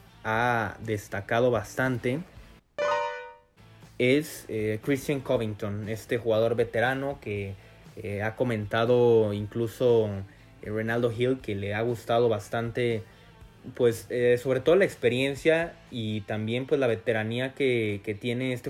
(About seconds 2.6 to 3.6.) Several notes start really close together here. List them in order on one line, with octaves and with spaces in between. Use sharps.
D5 B4 C6 D#6 A#5